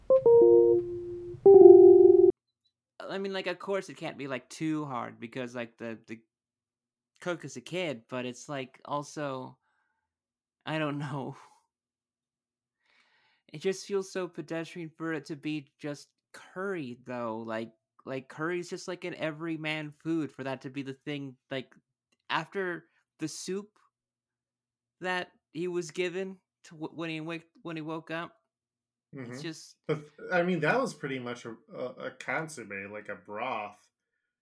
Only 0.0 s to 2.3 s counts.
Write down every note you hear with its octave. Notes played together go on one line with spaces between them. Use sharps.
C5
A#4
F4
G4
F#4
F4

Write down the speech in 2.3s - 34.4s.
I mean, like, of course, it can't be like too hard because like the the cook is a kid, but it's like also, I don't know. It just feels so pedestrian for it to be just curry, though. Like, like curry's just like an everyman food for that to be the thing. Like, after the soup that he was given to when he wake when he woke up, it's Mhm. just But I mean, that was pretty much a, a, a consomme, like a broth.